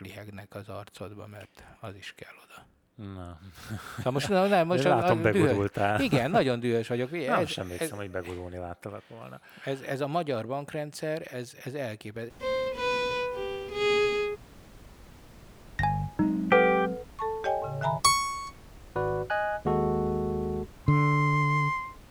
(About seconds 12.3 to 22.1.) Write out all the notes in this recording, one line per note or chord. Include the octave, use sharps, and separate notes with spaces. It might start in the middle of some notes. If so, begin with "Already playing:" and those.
C5
B4
G4
G#4
G1 G#5 A#6
F#3 G#3 C4 D#4
G4 A4 B4 F#5 D6
A4 A5 C#6
G4 C#5 D#5 G5 G#5
A2 C#3
D#3 E5 G#5 A#5 B5
C#6
G#1 F#4 B4 D5
D#5 G#5 F#6
D#2 G#3 F#4 A4
D3 C6